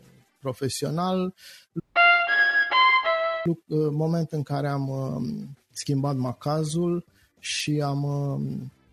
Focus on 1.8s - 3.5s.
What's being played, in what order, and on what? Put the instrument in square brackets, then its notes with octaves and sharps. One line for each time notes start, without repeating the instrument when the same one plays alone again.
[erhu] F5
G#6
C6
E5